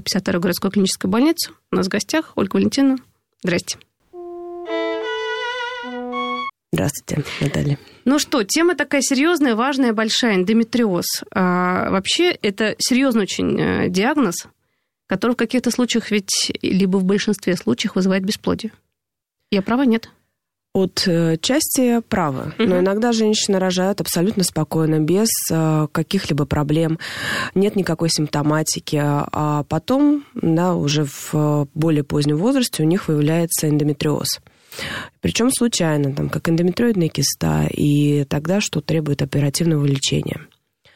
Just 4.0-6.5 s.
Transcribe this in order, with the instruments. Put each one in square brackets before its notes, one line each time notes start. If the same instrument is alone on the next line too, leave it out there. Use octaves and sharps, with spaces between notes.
[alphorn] F4
[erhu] E4 [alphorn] A4
[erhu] B4
[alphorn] B3
[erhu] C#6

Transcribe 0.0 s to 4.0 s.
52-й городской клинической больницы. У нас в гостях Ольга Валентина. Здрасте.